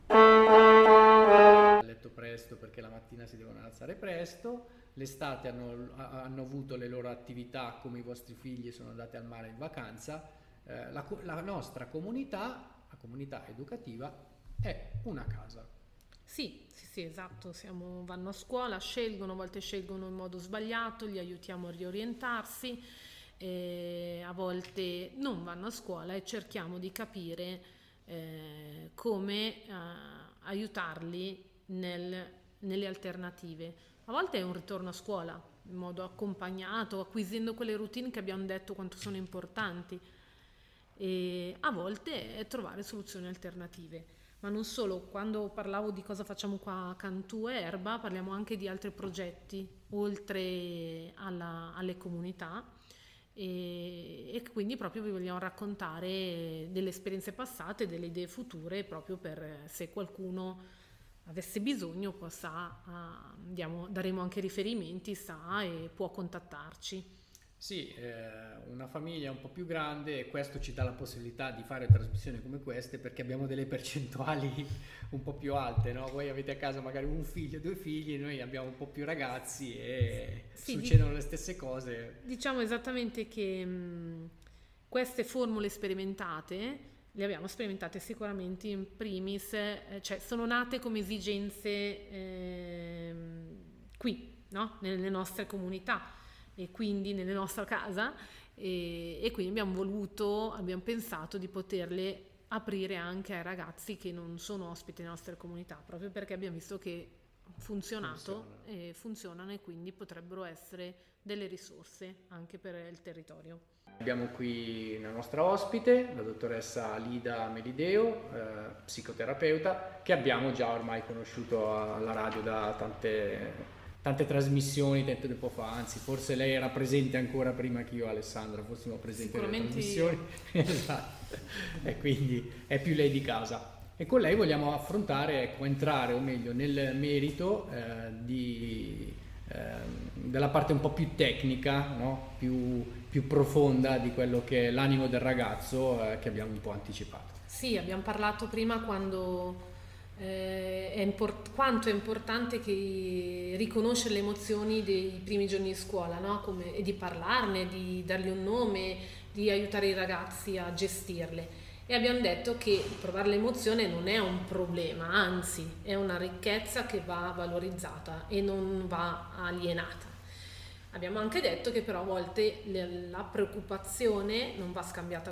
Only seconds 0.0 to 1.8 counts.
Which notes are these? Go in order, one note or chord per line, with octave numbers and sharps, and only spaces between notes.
A3
A3
A3
G#3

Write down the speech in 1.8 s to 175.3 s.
letto presto perché la mattina si devono alzare presto, l'estate hanno, hanno avuto le loro attività come i vostri figli sono andati al mare in vacanza, eh, la, la nostra comunità, la comunità educativa, è una casa. Sì, sì, sì, esatto, Siamo, vanno a scuola, scelgono, a volte scelgono in modo sbagliato, li aiutiamo a riorientarsi, a volte non vanno a scuola e cerchiamo di capire eh, come eh, aiutarli nel, nelle alternative. A volte è un ritorno a scuola, in modo accompagnato, acquisendo quelle routine che abbiamo detto quanto sono importanti, e a volte è trovare soluzioni alternative ma non solo, quando parlavo di cosa facciamo qua a Cantù e Erba, parliamo anche di altri progetti oltre alla, alle comunità e, e, quindi proprio vi vogliamo raccontare delle esperienze passate, delle idee future, proprio per se qualcuno avesse bisogno, possa, uh, diamo, daremo anche riferimenti, sa e può contattarci. Sì, eh, una famiglia un po' più grande e questo ci dà la possibilità di fare trasmissioni come queste perché abbiamo delle percentuali un po' più alte, no? Voi avete a casa magari un figlio, due figli, noi abbiamo un po' più ragazzi e sì, succedono le stesse cose. Diciamo esattamente che mh, queste formule sperimentate le abbiamo sperimentate sicuramente in primis, eh, cioè sono nate come esigenze eh, qui, no? nelle nostre comunità e quindi nella nostra casa e, e quindi abbiamo voluto, abbiamo pensato di poterle aprire anche ai ragazzi che non sono ospiti nelle nostre comunità, proprio perché abbiamo visto che funzionato Funziona. e funzionano e quindi potrebbero essere delle risorse anche per il territorio. Abbiamo qui la nostra ospite, la dottoressa Lida Melideo, eh, psicoterapeuta, che abbiamo già ormai conosciuto alla radio da tante tante trasmissioni tanto tempo fa, anzi forse lei era presente ancora prima che io Alessandra fossimo presenti nelle trasmissioni, esatto, e quindi è più lei di casa. e con lei vogliamo affrontare, ecco, entrare o meglio nel merito eh, di, eh, della parte un po' più tecnica, no? più, più, profonda di quello che è l'animo del ragazzo eh, che abbiamo un po' anticipato. Sì, abbiamo parlato prima quando eh, è import- quanto è importante che riconoscere le emozioni dei primi giorni di scuola no? Come, e di parlarne, di dargli un nome, di aiutare i ragazzi a gestirle. E abbiamo detto che provare l'emozione non è un problema, anzi è una ricchezza che va valorizzata e non va alienata. Abbiamo anche detto che però a volte la preoccupazione non va scambiata